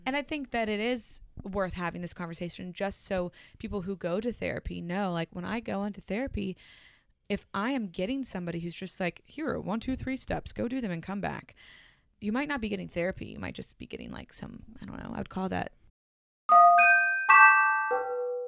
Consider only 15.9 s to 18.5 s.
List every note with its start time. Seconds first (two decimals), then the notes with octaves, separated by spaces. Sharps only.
16.49 F5 D#6
16.78 G6 D#7
17.29 A5 C#6 D6 G6 B6 E7
17.91 B4 G5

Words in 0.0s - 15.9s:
And I think that it is worth having this conversation just so people who go to therapy know like when I go into therapy, if I am getting somebody who's just like, here are one, two, three steps, go do them and come back, you might not be getting therapy. You might just be getting like some, I don't know, I would call that